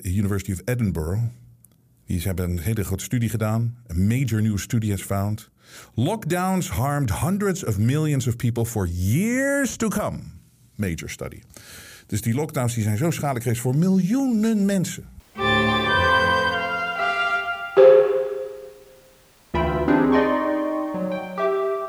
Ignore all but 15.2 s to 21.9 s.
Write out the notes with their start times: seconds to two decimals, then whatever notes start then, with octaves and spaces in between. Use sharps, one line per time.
15.36 D2 A2 G4 C5 D6 A6
15.88 F2 B4 C5 G6
16.52 F5
16.96 G4 F5
17.77 G4 G#4 C5
19.54 D2 E3 F4 E5 G5 B5
19.88 C4 D4 D#4 G4 G#4
20.12 D#4 D5 D#5 G5 C6 C#6
20.94 F#3
21.12 G5
21.38 G4 E5 D6